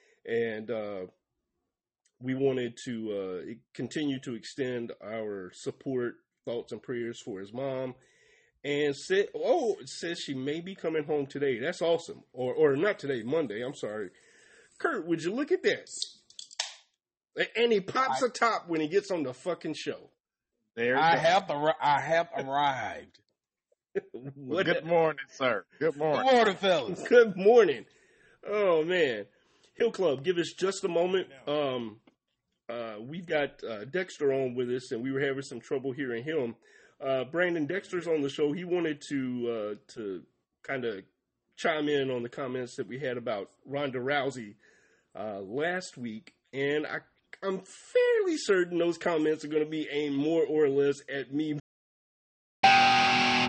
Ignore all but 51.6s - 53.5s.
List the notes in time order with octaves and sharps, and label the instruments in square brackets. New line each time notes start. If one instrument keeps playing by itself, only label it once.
[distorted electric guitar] B2 G#3 [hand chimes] G5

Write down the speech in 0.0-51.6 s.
and uh, we wanted to uh, continue to extend our support, thoughts, and prayers for his mom. And said, "Oh, it says she may be coming home today. That's awesome. Or, or not today, Monday. I'm sorry, Kurt. Would you look at this?" And he pops I, a top when he gets on the fucking show. There I have the I have arrived. well, good morning, sir. Good morning. Good morning, fellas. Good morning. Oh man, Hill Club, give us just a moment. Um, uh, we've got uh, Dexter on with us, and we were having some trouble hearing him. Uh, Brandon Dexter's on the show. He wanted to uh, to kind of chime in on the comments that we had about Ronda Rousey uh, last week, and I I'm fairly certain those comments are going to be aimed more or less at me